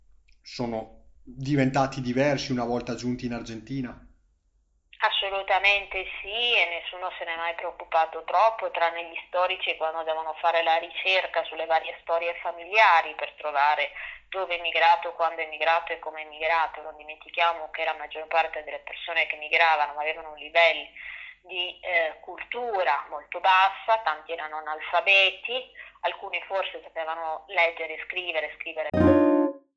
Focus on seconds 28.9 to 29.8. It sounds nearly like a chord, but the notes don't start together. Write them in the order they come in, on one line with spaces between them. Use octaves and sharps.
D#5 D#4 F4 D4 C#5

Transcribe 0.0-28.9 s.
sono diventati diversi una volta giunti in Argentina. Assolutamente sì e nessuno se ne è mai preoccupato troppo, tranne gli storici quando devono fare la ricerca sulle varie storie familiari per trovare dove è emigrato, quando è emigrato e come è emigrato. Non dimentichiamo che la maggior parte delle persone che emigravano avevano un livello di eh, cultura molto bassa, tanti erano analfabeti, alcuni forse sapevano leggere e scrivere, scrivere